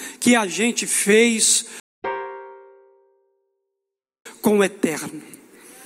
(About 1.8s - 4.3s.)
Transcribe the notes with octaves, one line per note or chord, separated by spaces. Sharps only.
G4 A#4 C5 C#5